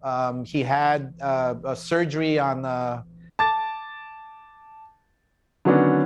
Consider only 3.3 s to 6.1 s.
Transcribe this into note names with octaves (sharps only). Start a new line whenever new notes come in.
A5 D6 A6
D3 D#3 F#3 B3 C#4 D4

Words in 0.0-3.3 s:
Um, he had uh, a surgery on uh,